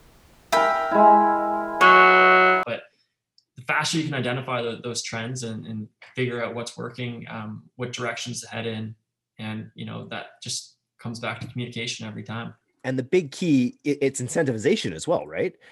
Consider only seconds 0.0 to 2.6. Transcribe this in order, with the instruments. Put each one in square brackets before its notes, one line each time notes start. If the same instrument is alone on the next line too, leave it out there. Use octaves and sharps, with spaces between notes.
[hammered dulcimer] A#4 A#5 [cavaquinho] E5 G5 B5
[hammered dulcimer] G#3 E4
[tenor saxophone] F#3 [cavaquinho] C#5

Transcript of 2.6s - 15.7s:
But the faster you can identify the, those trends and, and, figure out what's working, um, what directions to head in, and you know that just comes back to communication every time. And the big key, it's incentivization as well, right?